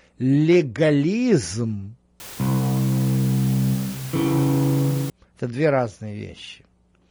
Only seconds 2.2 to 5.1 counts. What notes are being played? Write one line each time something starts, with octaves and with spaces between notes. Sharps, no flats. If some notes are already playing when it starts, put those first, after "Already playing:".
C2
C#3 E3